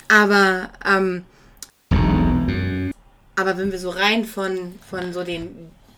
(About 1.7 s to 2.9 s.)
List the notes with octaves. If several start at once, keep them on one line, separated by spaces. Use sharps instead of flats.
E1 B1 F2
F#2